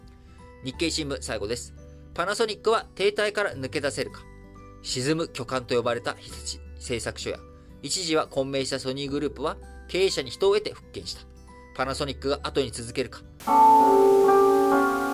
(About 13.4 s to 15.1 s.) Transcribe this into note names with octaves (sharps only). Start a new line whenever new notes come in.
B3 C#4 A4 D6
C3
C#4 G4
B3 C#4 F4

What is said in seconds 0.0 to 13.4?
日経新聞最後です。パナソニックは停滞から抜け出せるか。沈む巨漢と呼ばれた日立製作所や、一時は混迷したソニーグループは経営者に人を得て復権した。パナソニックが後に続けるか。